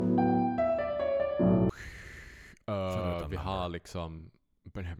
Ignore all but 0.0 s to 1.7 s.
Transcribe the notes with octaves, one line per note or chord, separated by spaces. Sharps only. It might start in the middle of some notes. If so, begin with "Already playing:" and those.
Already playing: A2 F#3 B3 E4
G5
E5
D5
C#5
D5
B1 A2 F#3